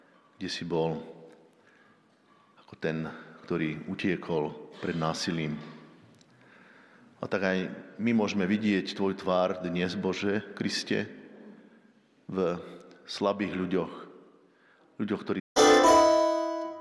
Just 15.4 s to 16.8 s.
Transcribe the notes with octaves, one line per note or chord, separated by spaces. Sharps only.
A3 B3 C4 D4 F4 A4
E4 D#5 F#5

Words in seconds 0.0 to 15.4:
kde si bol ako ten, ktorý utiekol pred násilím. A tak aj my môžeme vidieť Tvoj tvár dnes, Bože, Kriste, v slabých ľuďoch, ľuďoch, ktorí